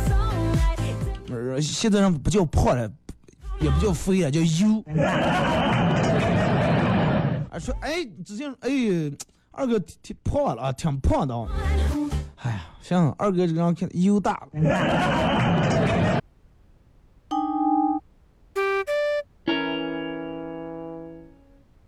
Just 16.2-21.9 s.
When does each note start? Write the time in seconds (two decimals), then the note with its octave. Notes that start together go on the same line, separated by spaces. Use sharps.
17.31 D4 D#4 G5 G#5
18.56 G4
18.87 D5
19.48 E3 C#4 E4 A#4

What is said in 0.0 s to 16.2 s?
呃，现在人不叫胖了，也不叫肥了，叫油。啊，说哎，之前哎，二哥挺胖了啊，挺胖的。哎呀，行，二哥这个人看油大了。